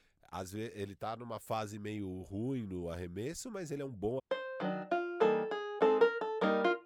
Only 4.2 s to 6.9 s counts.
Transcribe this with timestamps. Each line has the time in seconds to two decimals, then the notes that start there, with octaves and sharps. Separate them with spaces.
4.31 C5
4.60 D#3 F#3 D4
4.91 F4
5.20 E3 G3 A#3 D#4 A4
5.51 G#4
5.81 G#3 C4 D#4 A4
6.01 A#4
6.21 A4
6.41 G3 A#3 D#4 A#4
6.64 F4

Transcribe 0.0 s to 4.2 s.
Às vezes ele tá numa fase meio ruim no arremesso, mas ele é um bom